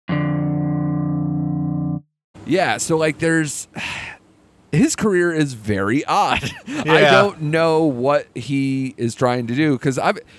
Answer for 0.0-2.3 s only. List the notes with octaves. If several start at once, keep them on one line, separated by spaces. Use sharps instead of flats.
F2 D3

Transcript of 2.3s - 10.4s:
Yeah, so like there's his career is very odd. I don't know what he is trying to do cuz I've